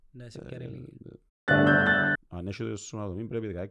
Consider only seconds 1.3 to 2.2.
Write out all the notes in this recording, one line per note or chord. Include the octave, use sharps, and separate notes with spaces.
G1 G2 D3 A3 D4 F#6 A6
E6 G6
F#6 A6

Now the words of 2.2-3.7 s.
Αν έχεις το σωματομή πρέπει